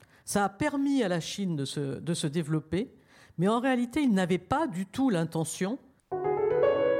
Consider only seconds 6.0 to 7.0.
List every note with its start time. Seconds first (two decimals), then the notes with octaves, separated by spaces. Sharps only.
6.12 F#4
6.24 G#4
6.37 A4
6.50 B4
6.63 C#5
6.77 B4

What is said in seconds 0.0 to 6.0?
ça a permis à la Chine de se, de se développer, mais en réalité, ils n'avaient pas du tout l'intention